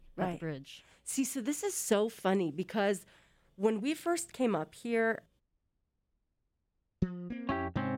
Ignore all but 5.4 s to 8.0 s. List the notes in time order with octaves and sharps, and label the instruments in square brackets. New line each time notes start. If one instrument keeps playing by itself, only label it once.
[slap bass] F3
A#3 C4
[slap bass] F2 [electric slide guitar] C#4 E4 G4
[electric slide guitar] G#2 C4 C#4 [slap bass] C3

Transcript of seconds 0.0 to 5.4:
at the bridge. See, so this is so funny because when we first came up here,